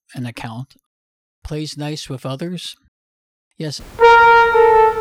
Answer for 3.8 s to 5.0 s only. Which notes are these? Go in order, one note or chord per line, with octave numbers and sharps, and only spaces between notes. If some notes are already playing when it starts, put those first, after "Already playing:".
A#4
A4